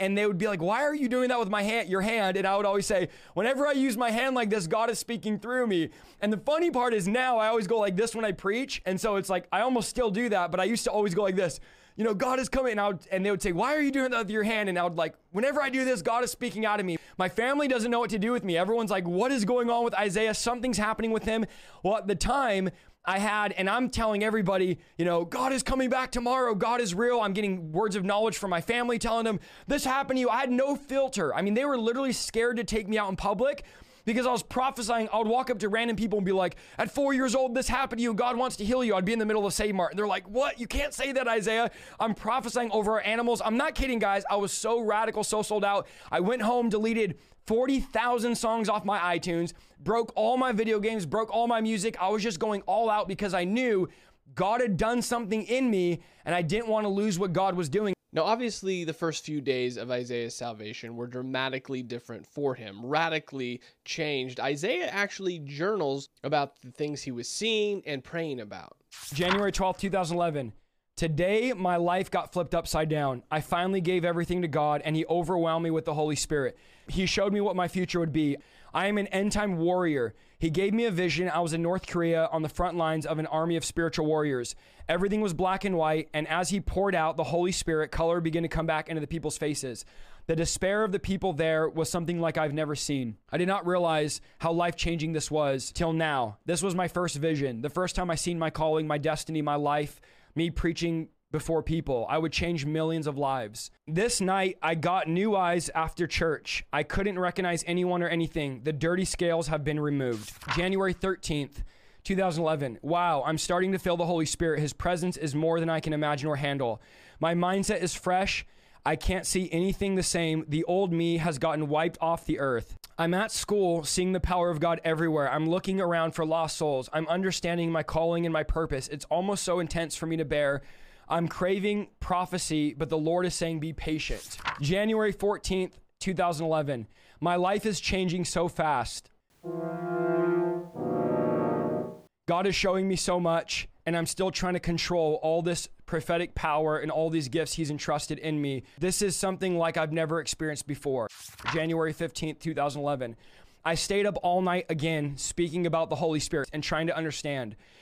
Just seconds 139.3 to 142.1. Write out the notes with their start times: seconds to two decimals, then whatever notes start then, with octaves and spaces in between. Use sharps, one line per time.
139.45 E3 F3 F4
140.76 G2 B2 D#3 F3 F#3 A#3